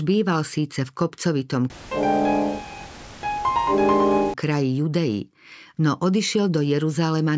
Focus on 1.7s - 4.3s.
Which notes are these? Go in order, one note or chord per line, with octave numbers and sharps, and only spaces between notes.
D2 D3 G#3 D4 C5
G5
G#5
G#5
C6
A#5
D#3 G#3 D4 G4 C6
G#5
C6
C6
G#5